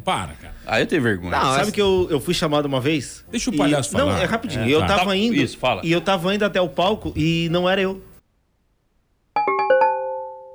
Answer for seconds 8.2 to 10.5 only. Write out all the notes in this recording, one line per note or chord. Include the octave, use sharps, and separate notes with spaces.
G#5
G4
G#5
C5
A5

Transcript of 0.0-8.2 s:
Para, cara. Aí eu tenho vergonha. Não, Sabe essa- que eu, eu fui chamado uma vez? Deixa o e- palhaço Não, falar. é rapidinho. É, eu tá. tava Tá, indo. isso, fala. E eu tava indo até o palco e não era eu.